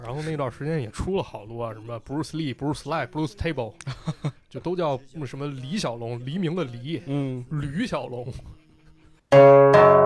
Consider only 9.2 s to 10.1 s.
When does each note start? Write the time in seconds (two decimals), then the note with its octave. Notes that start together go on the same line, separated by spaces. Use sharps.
9.32 C#3 C#5
9.74 F#2 D#5